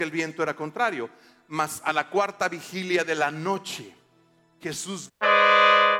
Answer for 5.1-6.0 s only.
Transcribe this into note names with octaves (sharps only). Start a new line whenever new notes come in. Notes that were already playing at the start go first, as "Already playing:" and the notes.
G#3 B4 C5 D5 D#6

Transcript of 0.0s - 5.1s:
el viento era contrario. Mas a la cuarta vigilia de la noche, Jesús